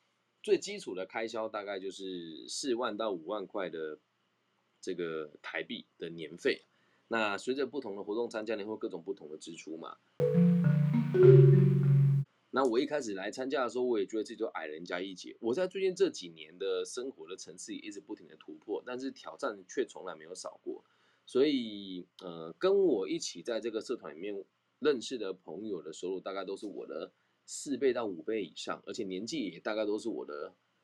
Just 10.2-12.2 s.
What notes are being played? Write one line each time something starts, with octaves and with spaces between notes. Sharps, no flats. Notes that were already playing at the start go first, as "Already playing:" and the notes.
Already playing: D3 A4 B4
F3
D3
A#3
F#4
C#3 F4 G4
F#3
C#3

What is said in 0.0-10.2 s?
最基础的开销大概就是四万到五万块的这个台币的年费。那随着不同的活动参加，你会各种不同的支出嘛？